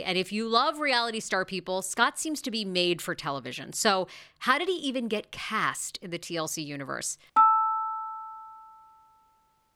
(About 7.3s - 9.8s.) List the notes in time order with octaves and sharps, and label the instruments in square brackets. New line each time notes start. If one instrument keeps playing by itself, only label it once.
[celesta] A5 E6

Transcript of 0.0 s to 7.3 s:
And if you love reality star people, Scott seems to be made for television. So, how did he even get cast in the TLC universe?